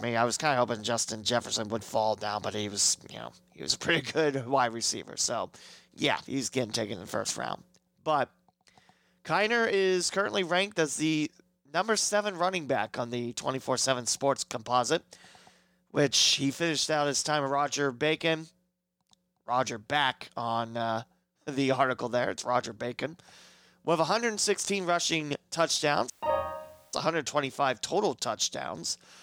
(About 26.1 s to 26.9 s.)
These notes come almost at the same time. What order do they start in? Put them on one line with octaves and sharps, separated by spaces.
A#5 D#5 C#5 G5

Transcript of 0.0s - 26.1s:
me. I was kind of hoping Justin Jefferson would fall down, but he was, you know, he was a pretty good wide receiver. So, yeah, he's getting taken in the first round. But Kiner is currently ranked as the number seven running back on the 24 7 sports composite, which he finished out his time with Roger Bacon Roger back on uh, the article there. It's Roger Bacon. With 116 rushing touchdowns,